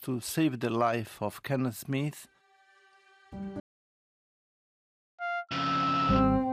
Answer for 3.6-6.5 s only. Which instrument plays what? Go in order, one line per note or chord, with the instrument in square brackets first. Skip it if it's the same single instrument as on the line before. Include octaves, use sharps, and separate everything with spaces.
[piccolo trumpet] F5
[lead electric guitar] F2 C#3 [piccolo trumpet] E6
[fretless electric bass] G#1 G3 [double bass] C4